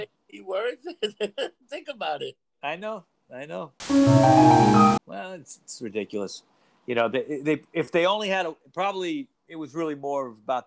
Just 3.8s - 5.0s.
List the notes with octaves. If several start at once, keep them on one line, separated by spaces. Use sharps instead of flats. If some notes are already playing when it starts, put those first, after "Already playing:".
C#4
C3
D#4 G5
A#2 G#5
G5
G#3
A#3 D#6